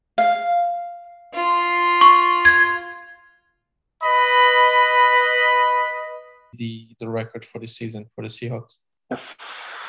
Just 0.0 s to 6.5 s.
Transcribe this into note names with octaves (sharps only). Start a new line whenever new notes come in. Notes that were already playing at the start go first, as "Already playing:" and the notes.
F5
F4
C#6
G#6
B4 D#5 B5